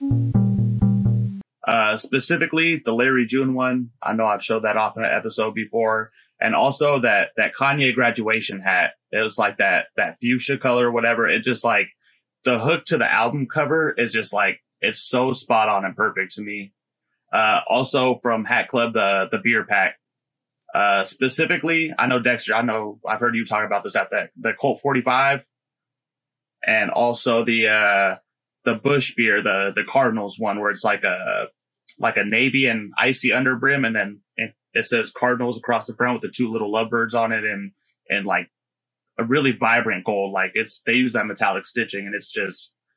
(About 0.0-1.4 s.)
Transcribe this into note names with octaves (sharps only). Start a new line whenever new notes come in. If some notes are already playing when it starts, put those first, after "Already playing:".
Already playing: C#4
A#2
A#2 G3
A#2
A#2 G3
A#2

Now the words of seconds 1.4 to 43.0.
Uh, specifically the Larry June one. I know I've showed that off in an episode before. And also that, that Kanye graduation hat. It was like that, that fuchsia color, or whatever. It just like the hook to the album cover is just like, it's so spot on and perfect to me. Uh, also from Hat Club, the, the beer pack. Uh, specifically, I know Dexter, I know I've heard you talk about this at that, the Colt 45 and also the, uh, the Busch beer, the, the Cardinals one where it's like a, like a navy and icy underbrim. And then it, says Cardinals across the front with the two little lovebirds on it and, and like a really vibrant gold. Like it's, they use that metallic stitching and it's just,